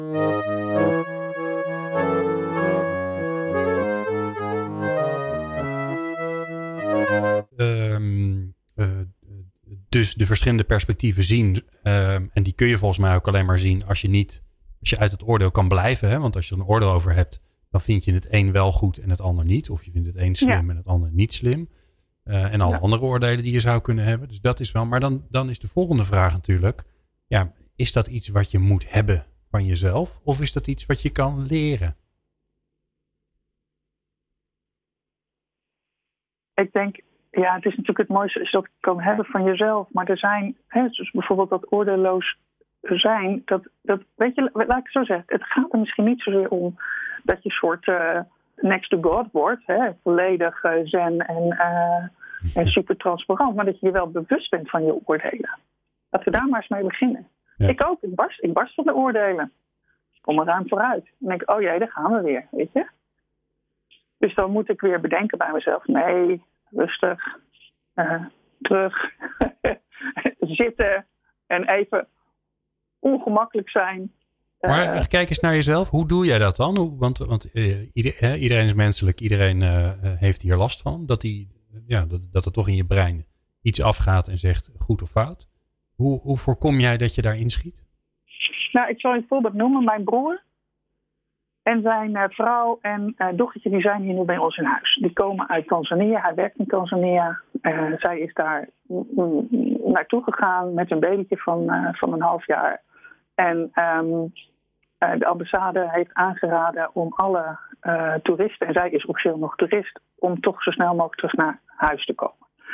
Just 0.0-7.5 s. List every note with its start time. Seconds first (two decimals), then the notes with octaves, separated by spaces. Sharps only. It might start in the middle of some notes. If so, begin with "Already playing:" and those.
Already playing: D#3
0.14 G#2 D#5
0.44 G#2
0.75 E3 C#5
1.05 E3
1.35 E3
1.65 E3
1.95 F#2 A4
2.25 E3
2.56 F#2 C#5
2.86 F#2
3.16 E3
3.46 F#2
3.54 G#4
3.66 A4
3.77 G#2 C5
4.07 G#2 A4
4.36 G#2 G#4
4.51 A4
4.66 D#3
4.81 C5
4.97 C#3 D#5
5.26 D#2
5.56 C#3 E5
5.88 E3
6.17 E3
6.47 E3
6.77 G#2 D#5
6.93 C#5
7.07 G#2 C5
7.23 C5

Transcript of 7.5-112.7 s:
Ehm, eh, dus de verschillende perspectieven zien. ehm, en die kun je volgens mij ook alleen maar zien als je niet, als je uit het oordeel kan blijven. Hè? Want als je er een oordeel over hebt, dan vind je het een wel goed en het ander niet. Of je vindt het een slim Ja. en het ander niet slim. Eh, en alle Ja. andere oordelen die je zou kunnen hebben. Dus dat is wel. Maar dan, dan is de volgende vraag natuurlijk. Ja, is dat iets wat je moet hebben van jezelf? Of is dat iets wat je kan leren? Ik denk, ja, het is natuurlijk het mooiste is dat je kan hebben van jezelf. Maar er zijn, hè, dus bijvoorbeeld dat oordeelloos zijn. Dat, dat, weet je, laat ik het zo zeggen. Het gaat er misschien niet zozeer om dat je een soort eh, next to God wordt. Hè, volledig eh, zen en, eh, en super transparant. Maar dat je je wel bewust bent van je oordelen. Laten we daar maar eens mee beginnen. Ja. Ik ook. Ik barst, ik barst van de oordelen. Ik kom er ruim vooruit. Dan denk oh jee, daar gaan we weer. Weet je? Dus dan moet ik weer bedenken bij mezelf. Nee, rustig. eh, terug. Zitten. En even ongemakkelijk zijn. Maar eh, kijk eens naar jezelf. Hoe doe jij dat dan? Hoe, want want eh, ieder- iedereen is menselijk. Iedereen heeft hier last van. Dat, die, ja, dat, dat er toch in je brein iets afgaat en zegt goed of fout. Hoe, hoe voorkom jij dat je daarin schiet? Nou, ik zal een voorbeeld noemen. Mijn broer en zijn eh, vrouw en eh, dochtertje die zijn hier nu bij ons in huis. Die komen uit Tanzania. Hij werkt in Tanzania. Eh, zij is daar naartoe gegaan met een babytje van, van een half jaar. En ehm, eh, de ambassade heeft aangeraden om alle toeristen, en zij is officieel nog toerist, om toch zo snel mogelijk terug naar huis te komen.